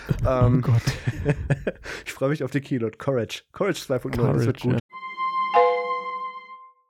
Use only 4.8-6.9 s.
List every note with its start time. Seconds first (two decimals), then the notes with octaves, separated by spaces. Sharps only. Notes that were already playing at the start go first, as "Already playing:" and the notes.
4.95 C6
5.54 B4 F5 G#5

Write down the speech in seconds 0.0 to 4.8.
Ähm, Oh Gott. ich freue mich auf die Keynote. Courage. Courage 2.0, das wird gut.